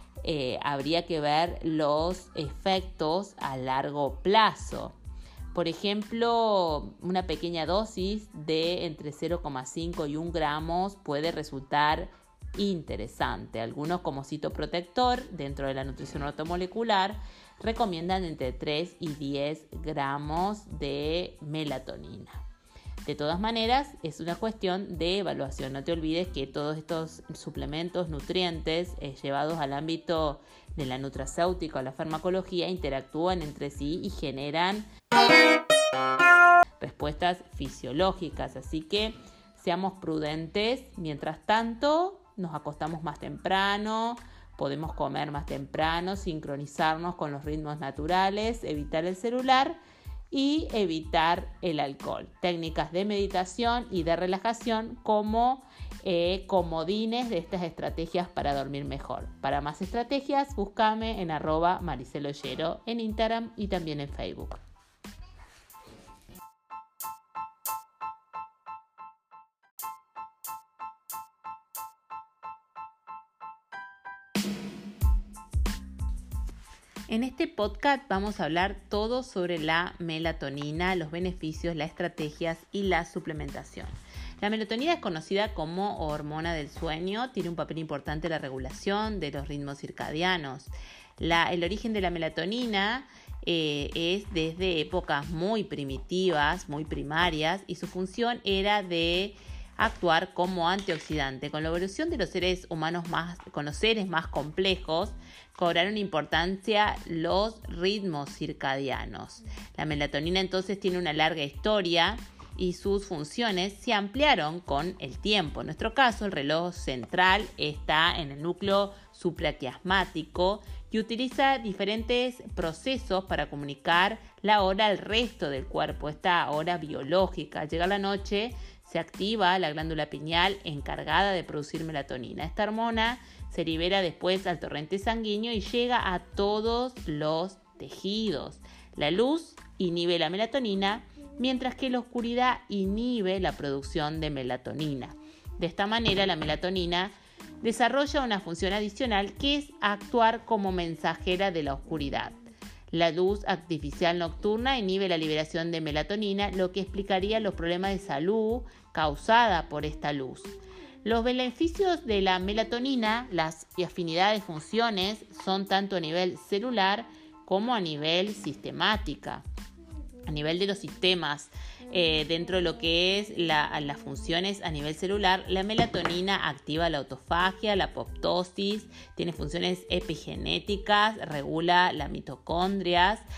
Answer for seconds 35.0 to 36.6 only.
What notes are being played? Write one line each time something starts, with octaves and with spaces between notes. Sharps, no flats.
A#3 G4
B3 D#4 E4
D#5
C3
F4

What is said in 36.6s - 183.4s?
respuestas fisiológicas. Así que seamos prudentes. Mientras tanto, nos acostamos más temprano, podemos comer más temprano, sincronizarnos con los ritmos naturales, evitar el celular y evitar el alcohol. Técnicas de meditación y de relajación como eh, comodines de estas estrategias para dormir mejor. Para más estrategias, búscame en arroba mariceloyero en Instagram y también en Facebook. En este podcast vamos a hablar todo sobre la melatonina, los beneficios, las estrategias y la suplementación. La melatonina es conocida como hormona del sueño, tiene un papel importante en la regulación de los ritmos circadianos. el origen de la melatonina eh, es desde épocas muy primitivas, muy primarias, y su función era de actuar como antioxidante. Con la evolución de los seres humanos más, con los seres más complejos, cobraron importancia los ritmos circadianos. La melatonina entonces tiene una larga historia y sus funciones se ampliaron con el tiempo. En nuestro caso, el reloj central está en el núcleo supraquiasmático y utiliza diferentes procesos para comunicar la hora al resto del cuerpo, esta hora biológica. Llega la noche, se activa la glándula pineal encargada de producir melatonina. Esta hormona se libera después al torrente sanguíneo y llega a todos los tejidos. La luz inhibe la melatonina, mientras que la oscuridad inhibe la producción de melatonina. De esta manera, la melatonina desarrolla una función adicional que es actuar como mensajera de la oscuridad. La luz artificial nocturna inhibe la liberación de melatonina, lo que explicaría los problemas de salud causada por esta luz. Los beneficios de la melatonina, las afinidades funciones son tanto a nivel celular como a nivel sistemática. a nivel de los sistemas, eh, dentro de lo que es las funciones a nivel celular, la melatonina activa la autofagia, la apoptosis, tiene funciones epigenéticas, regula las mitocondrias,